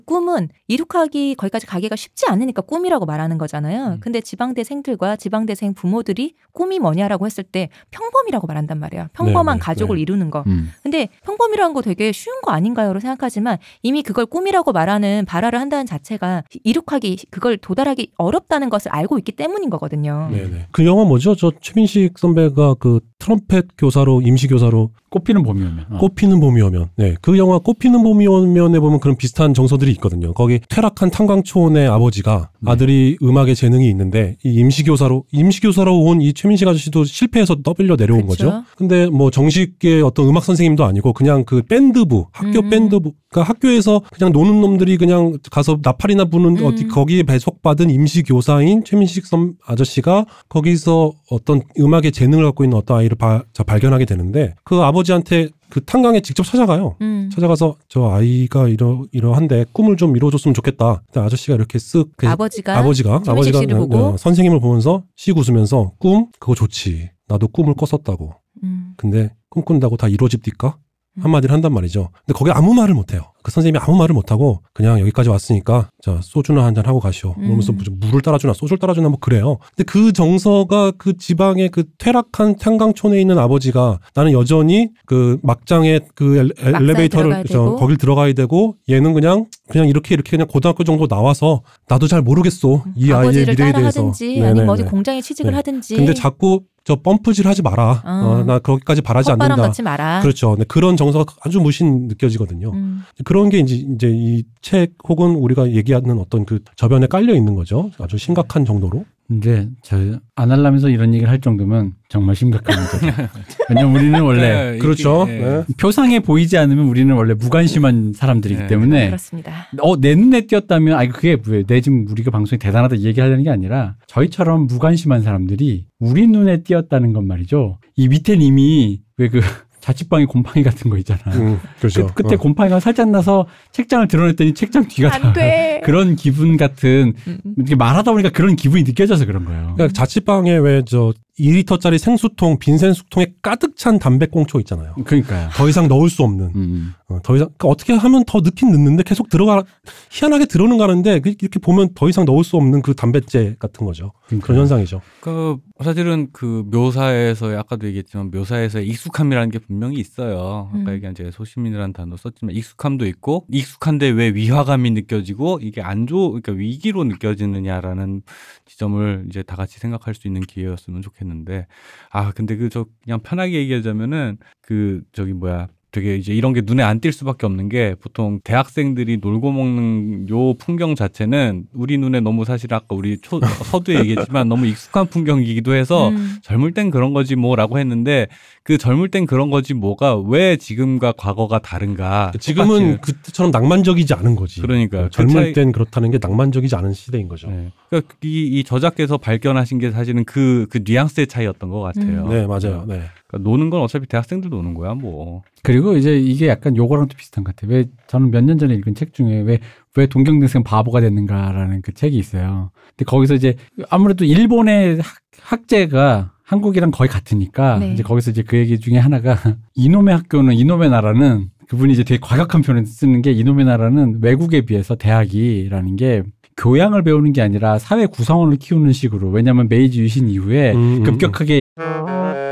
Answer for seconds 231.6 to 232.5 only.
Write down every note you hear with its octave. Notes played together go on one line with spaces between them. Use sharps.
D#3 E3
C#3 F#3
D#3
C#3